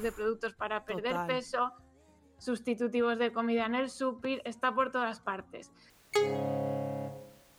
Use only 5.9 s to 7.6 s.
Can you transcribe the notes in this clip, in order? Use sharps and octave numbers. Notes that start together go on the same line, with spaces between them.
G#2 C#3 G#4 C#7